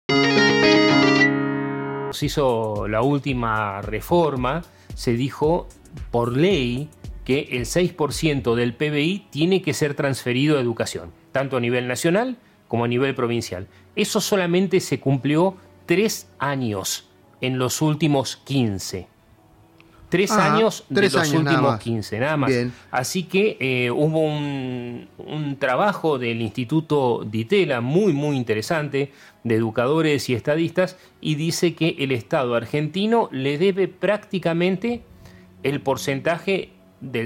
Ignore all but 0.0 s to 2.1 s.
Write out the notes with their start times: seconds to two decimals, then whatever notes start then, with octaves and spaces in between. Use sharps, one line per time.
0.10 C#3 G#4
0.23 A#4
0.30 G#4
0.36 G#3 A#4
0.50 A#4
0.63 D#4 G#4
0.76 G#4
0.90 C#3 G#4
1.03 G4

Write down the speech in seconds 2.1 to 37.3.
se hizo la última reforma, se dijo por ley que el 6% del PBI tiene que ser transferido a educación, tanto a nivel nacional como a nivel provincial. Eso solamente se cumplió tres años en los últimos 15. Tres Ah, años tres de los años últimos más. 15, nada más. Bien. Así que eh, hubo un, un trabajo del Instituto Ditela muy, muy interesante de educadores y estadistas y dice que el Estado argentino le debe prácticamente el porcentaje del